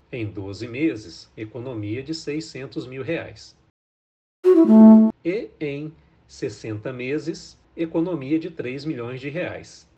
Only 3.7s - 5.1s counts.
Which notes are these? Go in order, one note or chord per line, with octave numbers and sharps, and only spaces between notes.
F#4
E4
A3